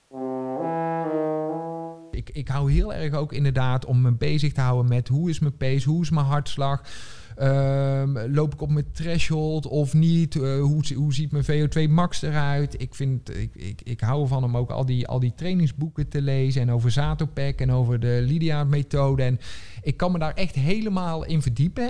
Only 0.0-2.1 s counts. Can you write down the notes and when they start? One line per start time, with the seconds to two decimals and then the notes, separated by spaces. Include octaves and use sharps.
0.14 C3
0.59 E3
1.04 D#3
1.49 E3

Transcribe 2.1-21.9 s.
Ik, ik hou heel erg ook inderdaad om me bezig te houden met hoe is mijn pace, hoe is mijn hartslag. Ehm, loop ik op mijn threshold of niet? Eh, hoe, hoe ziet mijn VO2 max eruit? Ik, vind, ik, ik, ik hou ervan om ook al die, al die trainingsboeken te lezen. En over Zatopek en over de Lydia-methode. En ik kan me daar echt helemaal in verdiepen.